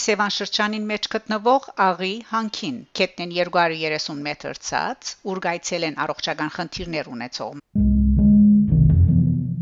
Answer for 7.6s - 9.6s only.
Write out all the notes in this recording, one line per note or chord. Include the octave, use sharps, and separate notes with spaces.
C2 G#2 G#3
D3 G#3
F#1 B1 C3 D#3
F2
C3 E3 F3 B3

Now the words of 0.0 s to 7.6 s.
Սևան շրջանին մեջ գտնվող Աղի հանքին կետնեն 230 մետր ցած ուրգայցել են առողջական խնդիրներ ունեցող